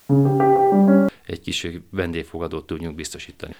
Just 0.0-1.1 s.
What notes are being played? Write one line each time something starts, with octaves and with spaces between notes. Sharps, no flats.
C#3
G4
G4
G4
G3
C#4